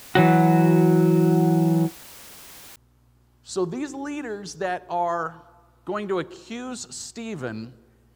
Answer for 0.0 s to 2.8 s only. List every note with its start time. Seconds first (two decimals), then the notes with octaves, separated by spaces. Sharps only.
0.15 E3 F#3 F#4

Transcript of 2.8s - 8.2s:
So these leaders that are going to accuse Stephen,